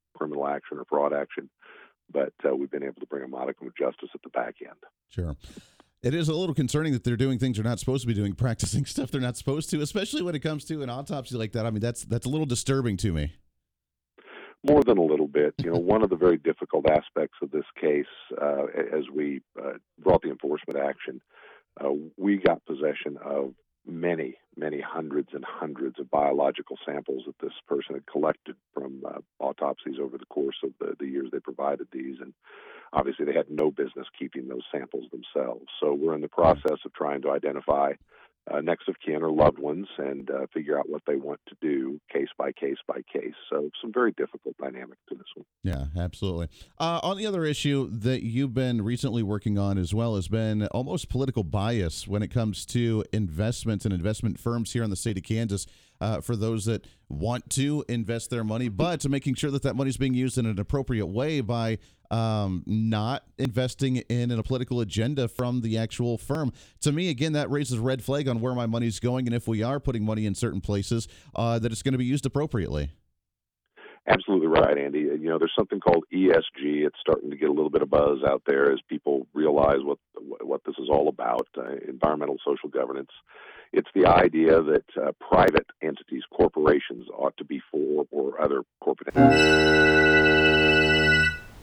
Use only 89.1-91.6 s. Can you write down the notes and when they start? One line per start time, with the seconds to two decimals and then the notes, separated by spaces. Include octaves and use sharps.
89.16 D#2 B2 C#4 F5
89.29 F#6 B6 E7